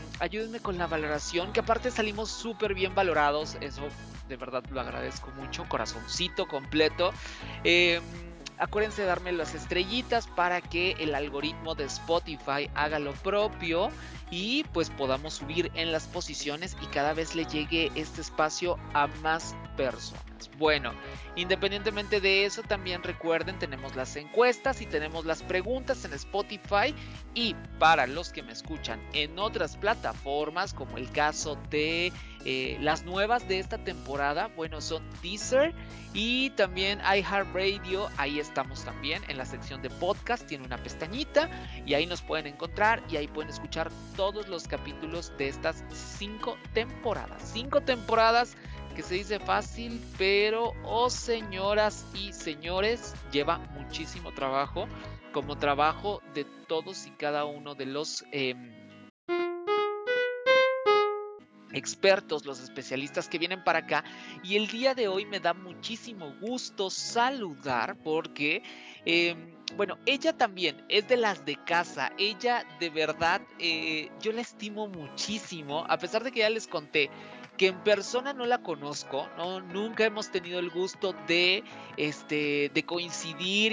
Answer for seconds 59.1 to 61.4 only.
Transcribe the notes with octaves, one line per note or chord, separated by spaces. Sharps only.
F4
G#4
B4
C5
G#4